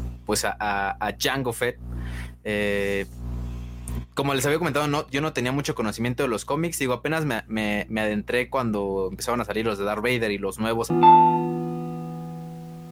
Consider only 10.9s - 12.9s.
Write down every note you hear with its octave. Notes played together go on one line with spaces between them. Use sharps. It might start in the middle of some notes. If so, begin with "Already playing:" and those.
Already playing: E3 B3 D4 F4
A5